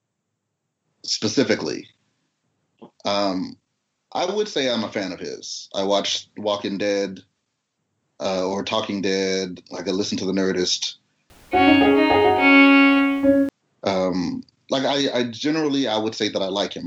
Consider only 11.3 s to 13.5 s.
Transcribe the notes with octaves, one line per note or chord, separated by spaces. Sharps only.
C#4 F#4
D#4
G#4
D#4
G#4
F#4
C#4
C#4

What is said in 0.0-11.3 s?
specifically, um, I would say I'm a fan of his. I watched Walking Dead uh, or Talking Dead. Like I listen to the Nerdist.